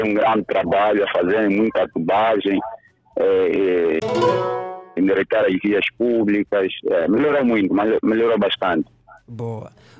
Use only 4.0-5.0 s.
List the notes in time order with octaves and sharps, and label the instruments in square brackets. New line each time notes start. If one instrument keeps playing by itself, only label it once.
[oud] A3
B3
F4
B4
F#3